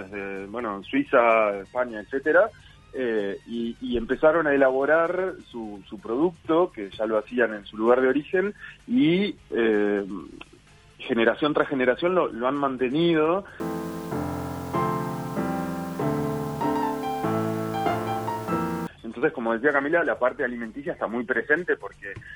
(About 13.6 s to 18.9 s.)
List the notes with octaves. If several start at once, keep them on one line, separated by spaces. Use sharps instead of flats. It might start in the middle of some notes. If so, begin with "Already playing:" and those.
Already playing: F2 E3 A3 C4
F1 F2 D3
D2 C3 F3 A3 C4 C6
F2 E3 G3 C4
E1 D2 D3 A3 C4
D2 D3 A3 C4 A#5
A#5
A5
G5
A1 A2 E3 A3
G5
A#1 A2 F3 A3 F5
G5
A#5
F2 E3 A#3 E6